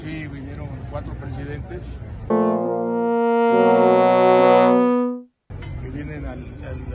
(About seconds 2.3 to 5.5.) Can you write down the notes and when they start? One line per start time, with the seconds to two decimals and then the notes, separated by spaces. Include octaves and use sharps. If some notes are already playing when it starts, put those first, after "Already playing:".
Already playing: A#2 F3 A3
2.65 A#3
3.52 B2 F#3
4.40 B3